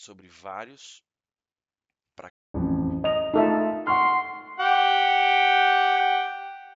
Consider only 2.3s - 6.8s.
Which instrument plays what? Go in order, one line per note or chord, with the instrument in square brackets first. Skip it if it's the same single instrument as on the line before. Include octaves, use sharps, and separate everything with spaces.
[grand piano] A1 F2
[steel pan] D#5 [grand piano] D#6 F7
[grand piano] A3 F4 [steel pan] D#4 A4 E5
[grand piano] F#5 C#6 F6 [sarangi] C6
[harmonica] G4 F#5 G5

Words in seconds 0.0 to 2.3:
sobre vários para